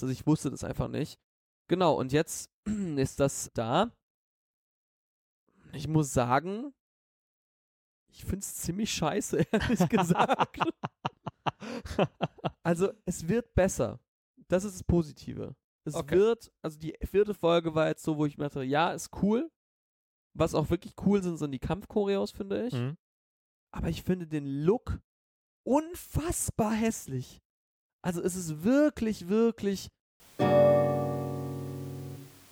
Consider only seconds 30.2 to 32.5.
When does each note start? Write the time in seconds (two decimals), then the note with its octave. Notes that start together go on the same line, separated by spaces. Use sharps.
30.39 G2 A#2 C#3 A#3 F#4 D5